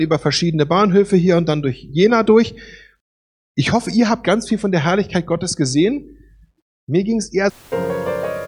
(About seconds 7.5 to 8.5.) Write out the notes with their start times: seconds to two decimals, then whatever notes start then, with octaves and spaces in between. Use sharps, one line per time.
7.72 F#2 C#3 F3 A#4 C5
7.90 B4 C#5
8.06 C5 D5
8.23 C#5 D#5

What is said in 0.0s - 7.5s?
über verschiedene Bahnhöfe hier und dann durch Jena durch. Ich hoffe, ihr habt ganz viel von der Herrlichkeit Gottes gesehen. Mir ging es eher